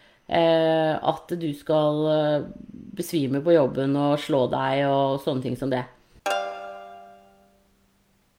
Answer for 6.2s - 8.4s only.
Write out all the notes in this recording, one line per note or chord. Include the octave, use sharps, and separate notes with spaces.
G3 F5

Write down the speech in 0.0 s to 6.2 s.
eh, at du skal eh, besvime på jobben og slå deg og sånne ting som det.